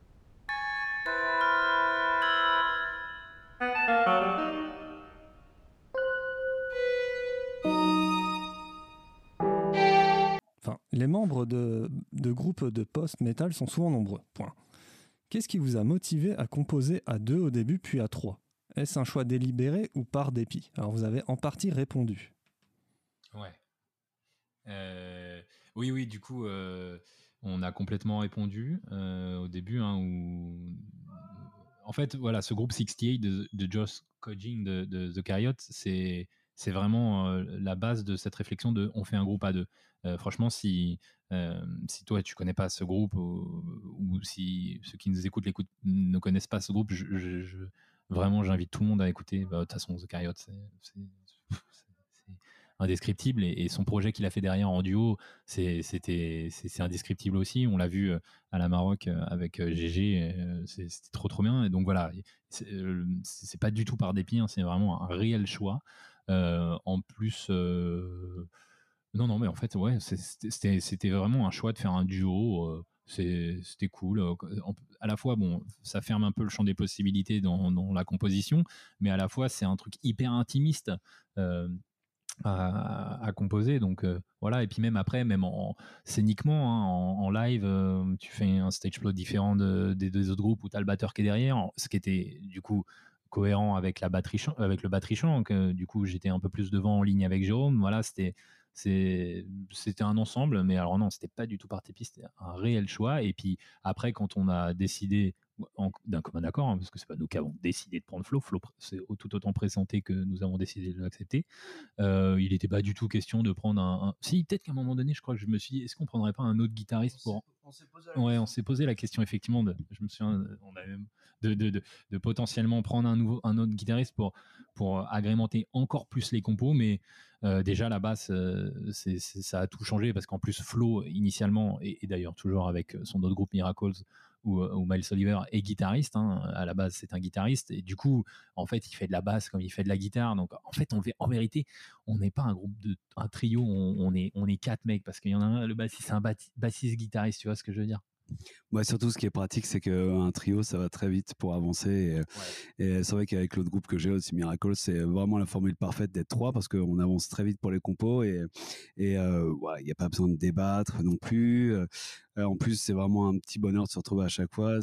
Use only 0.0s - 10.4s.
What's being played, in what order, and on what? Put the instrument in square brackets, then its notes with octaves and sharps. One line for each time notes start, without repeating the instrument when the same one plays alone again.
[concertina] G#5 C#6 [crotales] A6
[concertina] E4 B4 C5 [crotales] A6
[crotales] F6
E6 G#6 F#7
[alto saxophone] B3
A5
A#3
F#3
G3
D#4
[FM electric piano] C5 F#6
[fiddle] B4
[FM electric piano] F#3 D#4 [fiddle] A#5 D#6
[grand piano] E3 G3
[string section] G4 A4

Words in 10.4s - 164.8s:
Enfin, les membres de, groupes de post-metal sont souvent nombreux. Point. Qu'est-ce qui vous a motivé à composer à deux au début puis à trois? Est-ce un choix délibéré ou par dépit? Alors vous avez en partie répondu. Ouais. Euh, oui, oui, du coup, euh, on a complètement répondu euh, au début, hein, en fait, voilà, ce groupe 68 de, de Josh Codging de, The Carriot, c'est vraiment la base de cette réflexion de on fait un groupe à deux. Franchement, si, toi tu connais pas ce groupe ou, si ceux qui nous écoutent ne connaissent pas ce groupe, vraiment j'invite tout le monde à écouter. Bah, de toute façon, The Carriot, c'est indescriptible et, son projet qu'il a fait derrière en duo, c'était c'est indescriptible aussi. On l'a vu euh, à la Maroc euh, avec GG, euh, c'était trop trop bien. Et donc voilà, c'est pas du tout par dépit, hein, c'est vraiment un réel choix. en plus. Non, non, mais en fait, ouais, c'était vraiment un choix de faire un duo. c'était cool. À la fois, bon, ça ferme un peu le champ des possibilités dans la composition, mais à la fois, c'est un truc hyper intimiste à, composer. Donc euh, voilà, et puis même après, même en, scéniquement, hein, en, live, euh, tu fais un stage plot différent des deux autres groupes où tu le batteur qui est derrière, ce qui était du coup cohérent avec la batterie avec le batterie chant. Euh, du coup, j'étais un peu plus devant en ligne avec Jérôme. Voilà, c'était c'était un ensemble, mais alors non, c'était pas du tout par c'était un réel choix. Et puis après, quand on a décidé d'un commun accord, hein, parce que c'est pas nous qui avons décidé de prendre Flo, Flo c'est tout autant présenté que nous avons décidé de l'accepter. Euh, il n'était pas du tout question de prendre un. Si, peut-être qu'à un moment donné, je crois que je me suis dit, est-ce qu'on prendrait pas un autre guitariste pour. On s'est posé, la ouais, on s'est posé la question effectivement. De, je me souviens, on a même de, de, de, potentiellement prendre un nouveau, un autre guitariste pour pour agrémenter encore plus les compos, mais euh, déjà la basse, euh, ça a tout changé parce qu'en plus Flo initialement et, et d'ailleurs toujours avec son autre groupe Miracles où, euh, où, Miles Oliver est guitariste. Hein. À la base, c'est un guitariste. Et du coup, en fait, il fait de la basse comme il fait de la guitare. Donc, en fait, on, en vérité, on n'est pas un groupe de, un trio. On, on, est, on est quatre mecs parce qu'il y en a un, le bassiste, c'est un bassiste guitariste. Tu vois ce que je veux dire? Moi, surtout, ce qui est pratique, c'est qu'un trio, ça va très vite pour avancer. Et, c'est vrai qu'avec l'autre groupe que j'ai aussi, Miracle, c'est vraiment la formule parfaite d'être trois parce qu'on avance très vite pour les compos et et euh, il n'y a pas besoin de débattre non plus. Euh, en plus, c'est vraiment un petit bonheur de se retrouver à chaque fois.